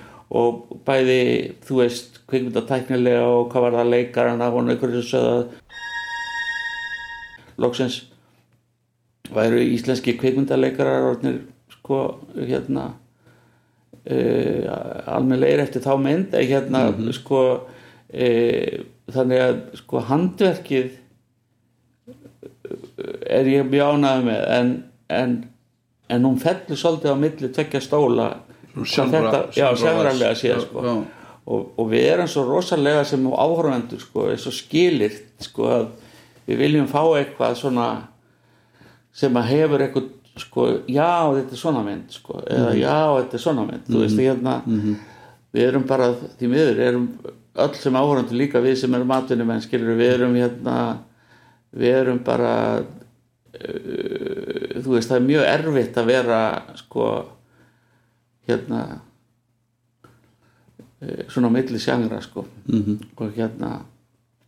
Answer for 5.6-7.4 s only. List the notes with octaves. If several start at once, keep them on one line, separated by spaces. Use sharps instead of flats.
A#5 G#6 A#6